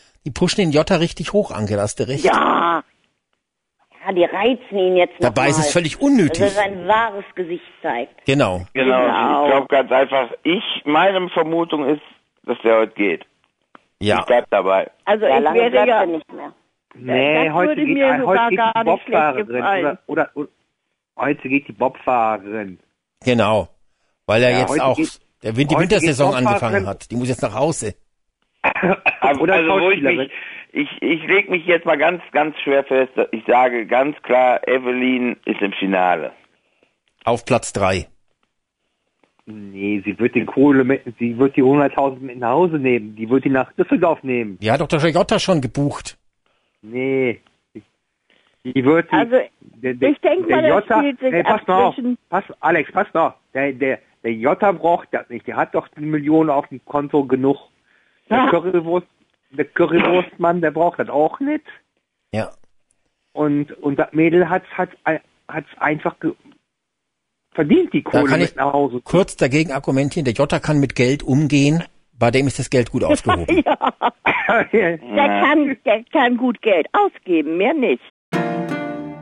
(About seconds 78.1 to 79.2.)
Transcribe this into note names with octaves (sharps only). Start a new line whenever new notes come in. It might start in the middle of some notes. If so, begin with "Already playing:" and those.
E3 F3 A#3 D4 F4
D#2 D4